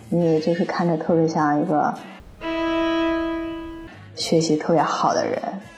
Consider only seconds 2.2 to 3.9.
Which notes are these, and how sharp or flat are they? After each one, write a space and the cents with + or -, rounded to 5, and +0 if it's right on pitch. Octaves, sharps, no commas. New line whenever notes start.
E4 +0 D#5 +0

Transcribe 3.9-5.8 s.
学习特别好的人。